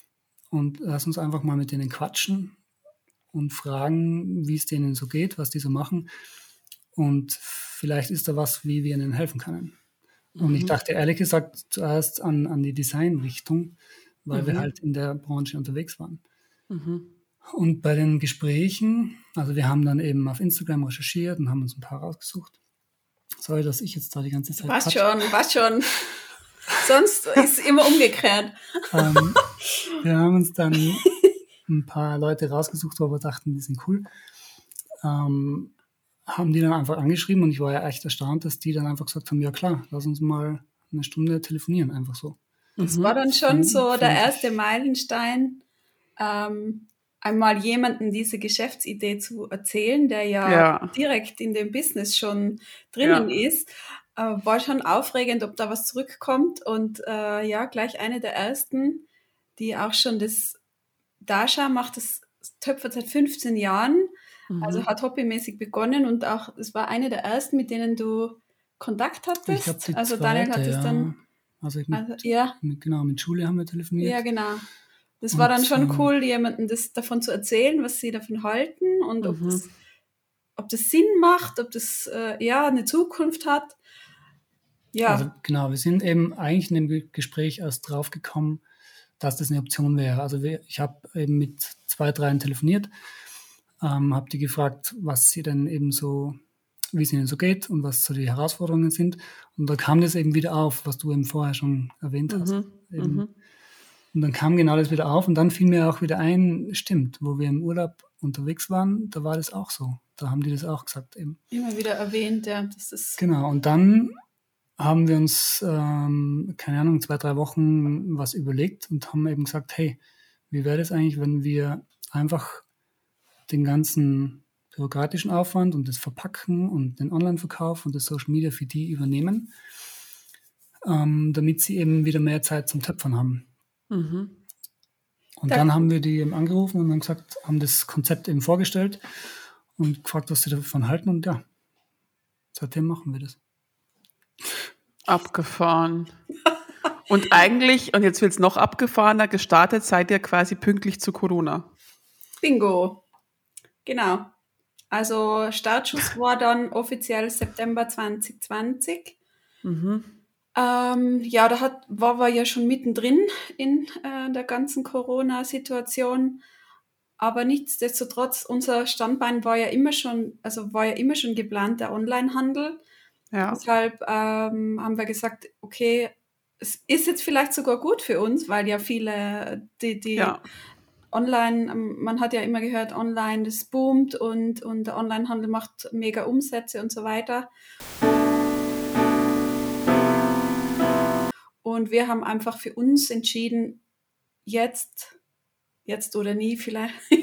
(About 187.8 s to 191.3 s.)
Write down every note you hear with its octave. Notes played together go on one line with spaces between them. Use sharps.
B2 A3 D4
B2 A3 D4
C3 F3 B3 E4
C3 F3 B3 E4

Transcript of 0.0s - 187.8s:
und lass uns einfach mal mit denen quatschen und fragen, wie es denen so geht, was die so machen. Und vielleicht ist da was, wie wir ihnen helfen können. Und mhm. ich dachte ehrlich gesagt zuerst an, an die Designrichtung, weil mhm. wir halt in der Branche unterwegs waren. Mhm. Und bei den Gesprächen, also wir haben dann eben auf Instagram recherchiert und haben uns ein paar rausgesucht. Sorry, dass ich jetzt da die ganze Zeit. Was schon, was schon. Sonst ist es immer umgekehrt. ähm, wir haben uns dann ein paar Leute rausgesucht, wo wir dachten, die sind cool. Ähm, haben die dann einfach angeschrieben und ich war ja echt erstaunt, dass die dann einfach gesagt haben, ja klar, lass uns mal eine Stunde telefonieren, einfach so. Das mhm. war dann schon so der erste Meilenstein, ähm, einmal jemanden diese Geschäftsidee zu erzählen, der ja, ja. direkt in dem Business schon drinnen ja. ist, äh, war schon aufregend, ob da was zurückkommt und äh, ja, gleich eine der ersten, die auch schon das, Dasha macht das Töpfer seit 15 Jahren Mhm. Also hat hobbymäßig begonnen und auch, es war eine der ersten, mit denen du Kontakt hattest. Also zweite, Daniel hat es ja. dann. Also, mit, also, ja. Mit, genau, mit Schule haben wir telefoniert. Ja, genau. Das war dann schon ähm, cool, jemandem das davon zu erzählen, was sie davon halten und mhm. ob, das, ob das Sinn macht, ob das äh, ja eine Zukunft hat. Ja. Also genau, wir sind eben eigentlich in dem Gespräch erst drauf gekommen, dass das eine Option wäre. Also wir, ich habe eben mit zwei, dreien telefoniert ähm, habe die gefragt, was sie denn eben so, wie es ihnen so geht und was so die Herausforderungen sind. Und da kam das eben wieder auf, was du eben vorher schon erwähnt hast. Mhm. Mhm. Und dann kam genau das wieder auf und dann fiel mir auch wieder ein, stimmt, wo wir im Urlaub unterwegs waren, da war das auch so. Da haben die das auch gesagt eben. Immer wieder erwähnt, ja. Das ist genau, und dann haben wir uns, ähm, keine Ahnung, zwei, drei Wochen was überlegt und haben eben gesagt, hey, wie wäre das eigentlich, wenn wir einfach den ganzen bürokratischen Aufwand und das Verpacken und den Online-Verkauf und das Social Media für die übernehmen, ähm, damit sie eben wieder mehr Zeit zum Töpfern haben. Mhm. Und dann haben wir die eben angerufen und haben gesagt, haben das Konzept eben vorgestellt und gefragt, was sie davon halten und ja, seitdem machen wir das. Abgefahren. und eigentlich, und jetzt wird es noch abgefahrener, gestartet seid ihr quasi pünktlich zu Corona. Bingo. Genau. Also Startschuss war dann offiziell September 2020. Mhm. Ähm, ja, da hat, war wir ja schon mittendrin in äh, der ganzen Corona-Situation. Aber nichtsdestotrotz, unser Standbein war ja immer schon, also war ja immer schon geplant, der Onlinehandel. Ja. Deshalb ähm, haben wir gesagt, okay, es ist jetzt vielleicht sogar gut für uns, weil ja viele, die, die ja online, ähm, man hat ja immer gehört, online, das boomt und, und der Onlinehandel macht mega Umsätze und so weiter.